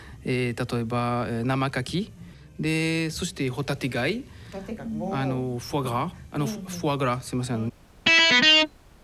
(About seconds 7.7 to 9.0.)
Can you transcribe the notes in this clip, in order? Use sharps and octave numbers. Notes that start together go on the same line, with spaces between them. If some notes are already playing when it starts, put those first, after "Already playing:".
E4
E4
B3
D#4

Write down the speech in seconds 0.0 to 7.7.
えー、例えば生牡蠣。でそしてホタテ貝あのフォアグラあの、フォアグラすみません。